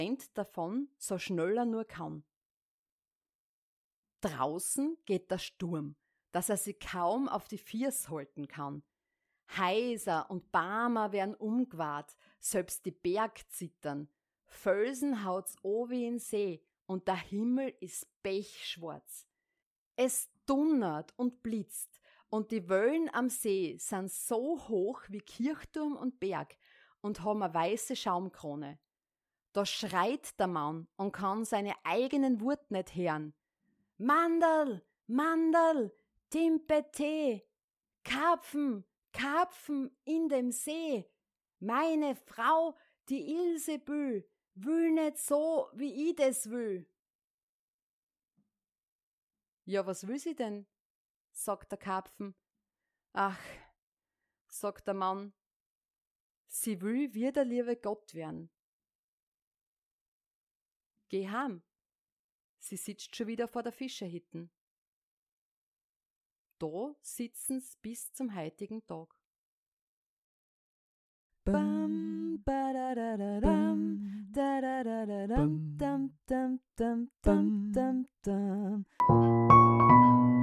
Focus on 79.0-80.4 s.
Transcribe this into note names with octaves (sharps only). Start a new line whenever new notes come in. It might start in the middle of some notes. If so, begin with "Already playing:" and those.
Already playing: B5
A#2
A#2 C#6
C#6
B2 B5